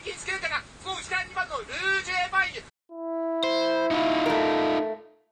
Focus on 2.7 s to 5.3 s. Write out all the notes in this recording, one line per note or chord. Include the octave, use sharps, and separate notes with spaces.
E4
C5
D#4 F4
A3 A#4